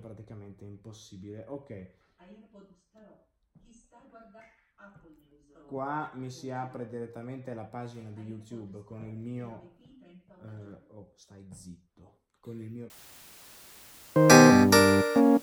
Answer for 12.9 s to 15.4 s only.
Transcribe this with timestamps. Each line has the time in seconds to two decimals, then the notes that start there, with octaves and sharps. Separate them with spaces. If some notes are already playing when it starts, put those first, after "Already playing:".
14.16 D#3 C5
14.30 B2 G4 G#5
14.52 G2
14.73 D4 A#4
15.16 A#3 C#4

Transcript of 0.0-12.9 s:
praticamente impossibile. Ok, qua mi si apre direttamente la pagina di YouTube con il mio eh, oh, stai zitto, con il mio